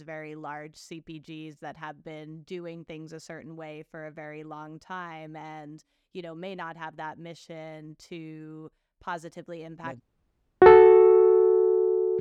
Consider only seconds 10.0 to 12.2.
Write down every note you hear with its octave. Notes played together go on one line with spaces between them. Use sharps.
F#4 A4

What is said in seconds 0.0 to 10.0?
very large CPGs that have been doing things a certain way for a very long time and, you know, may not have that mission to positively impact